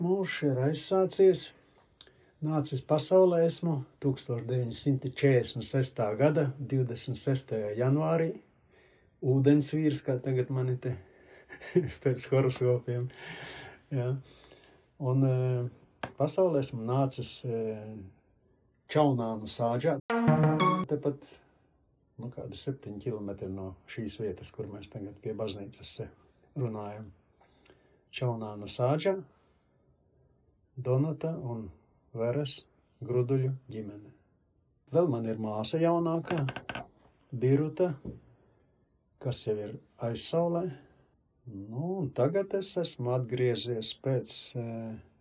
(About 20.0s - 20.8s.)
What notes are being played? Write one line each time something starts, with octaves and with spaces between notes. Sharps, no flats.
A#3
D#3
D#3
F#3 C#6